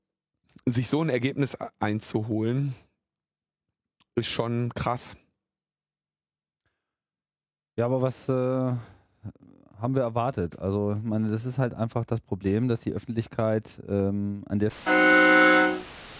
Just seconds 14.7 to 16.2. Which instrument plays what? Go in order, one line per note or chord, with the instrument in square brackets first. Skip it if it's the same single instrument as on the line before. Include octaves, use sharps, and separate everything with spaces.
[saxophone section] F#3 B3 C4 D#4 F#5